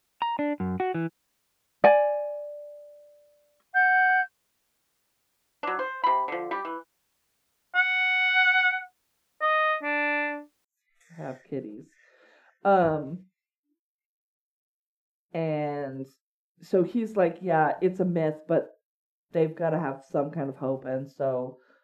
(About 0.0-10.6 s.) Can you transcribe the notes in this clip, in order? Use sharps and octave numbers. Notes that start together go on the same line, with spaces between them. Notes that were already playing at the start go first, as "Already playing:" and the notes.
A#5
D4
F#2
F#4
E3
D5 G#5
F#5 G6
F#3 D4
C5
C3 B5
D3 F3
G3 G4
E3
F#5
D#5
D4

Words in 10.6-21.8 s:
have kitties. Um, and so he's like, yeah, it's a myth, but they've got to have some kind of hope, and so